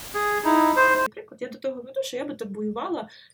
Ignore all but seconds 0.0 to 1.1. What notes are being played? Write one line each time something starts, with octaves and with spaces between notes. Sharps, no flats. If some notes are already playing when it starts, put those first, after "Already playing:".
G#4
D#4 E4
C5